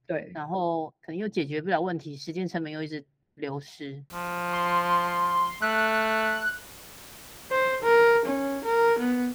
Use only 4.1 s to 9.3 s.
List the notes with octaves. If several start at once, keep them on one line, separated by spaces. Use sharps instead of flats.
F3
C6
A3 F#6
C5
A#4
C#4
A#4
B3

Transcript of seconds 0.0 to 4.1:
对，然后可能又解决不了问题，时间成本又一直流失。